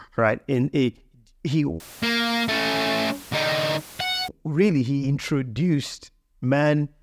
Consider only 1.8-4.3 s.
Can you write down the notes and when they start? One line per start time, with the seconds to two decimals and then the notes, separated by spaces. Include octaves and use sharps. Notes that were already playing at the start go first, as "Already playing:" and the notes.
2.03 A#3
2.48 A3 C#4
3.33 D3 D#4
4.00 F#5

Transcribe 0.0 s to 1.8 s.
Right? And it, he